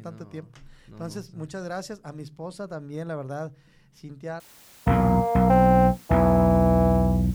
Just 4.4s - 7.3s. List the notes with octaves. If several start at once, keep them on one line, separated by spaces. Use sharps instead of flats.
B1 E2 A#2 A#3
B1
C4
B1 E2 E3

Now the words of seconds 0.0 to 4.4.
tanto no, tiempo. Entonces, muchas gracias a mi esposa también, la verdad, Cintia